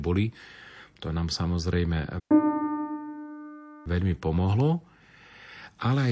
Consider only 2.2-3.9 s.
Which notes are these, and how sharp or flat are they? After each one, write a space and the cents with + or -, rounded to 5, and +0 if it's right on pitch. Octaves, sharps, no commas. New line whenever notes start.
D4 +35